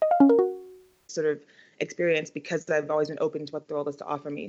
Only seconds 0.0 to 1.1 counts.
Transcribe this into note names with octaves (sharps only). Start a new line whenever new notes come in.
D#5
F5
C#4
A#4
F#4